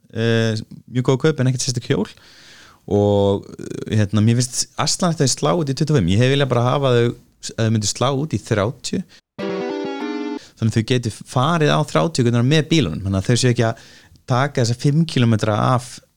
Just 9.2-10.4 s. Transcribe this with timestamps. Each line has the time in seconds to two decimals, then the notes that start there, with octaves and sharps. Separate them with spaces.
9.39 G3 E4 G4 B4 D5
9.49 F#3
9.60 B3
9.70 D4
9.85 C#4
10.01 B3 D4 D#4 G#4